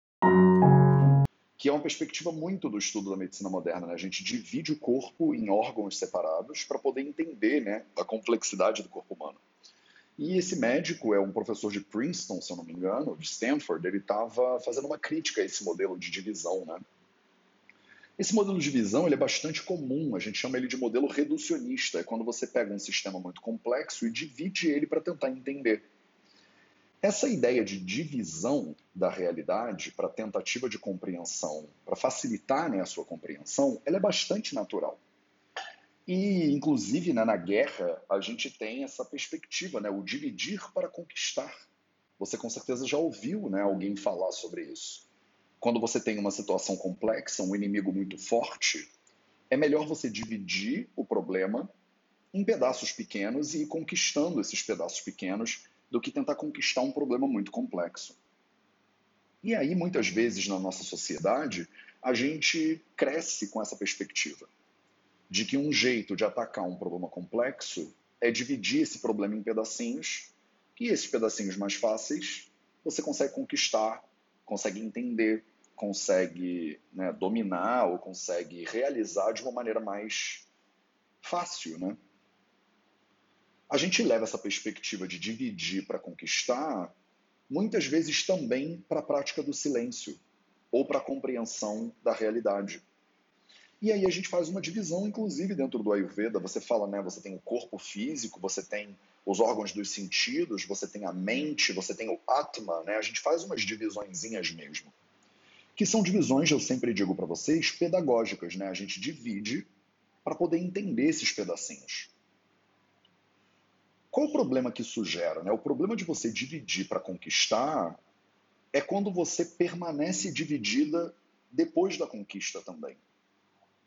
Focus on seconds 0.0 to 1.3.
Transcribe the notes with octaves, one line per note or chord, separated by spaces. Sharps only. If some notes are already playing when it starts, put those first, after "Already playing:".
F#2 A#5
C#3 G#5
C#3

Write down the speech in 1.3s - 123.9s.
que é uma perspectiva muito do estudo da medicina moderna. Né? A gente divide o corpo em órgãos separados para poder entender né, a complexidade do corpo humano. E esse médico é um professor de Princeton, se eu não me engano, de Stanford, ele estava fazendo uma crítica a esse modelo de divisão, né? Esse modelo de divisão ele é bastante comum, a gente chama ele de modelo reducionista, é quando você pega um sistema muito complexo e divide ele para tentar entender. Essa ideia de divisão da realidade para tentativa de compreensão, para facilitar né, a sua compreensão, ela é bastante natural. E, inclusive, né, na guerra, a gente tem essa perspectiva, né, o dividir para conquistar. Você com certeza já ouviu né, alguém falar sobre isso. Quando você tem uma situação complexa, um inimigo muito forte, é melhor você dividir o problema em pedaços pequenos e ir conquistando esses pedaços pequenos do que tentar conquistar um problema muito complexo. E aí, muitas vezes na nossa sociedade, a gente cresce com essa perspectiva de que um jeito de atacar um problema complexo é dividir esse problema em pedacinhos, e esses pedacinhos mais fáceis você consegue conquistar, consegue entender, consegue né, dominar ou consegue realizar de uma maneira mais fácil, né? A gente leva essa perspectiva de dividir para conquistar, muitas vezes também para a prática do silêncio ou para a compreensão da realidade. E aí a gente faz uma divisão, inclusive, dentro do Ayurveda. Você fala, né? Você tem o corpo físico, você tem os órgãos dos sentidos, você tem a mente, você tem o Atma, né? A gente faz umas divisõezinhas mesmo. Que são divisões, eu sempre digo para vocês, pedagógicas, né? A gente divide para poder entender esses pedacinhos. Qual o problema que isso gera? Né? O problema de você dividir para conquistar é quando você permanece dividida depois da conquista também.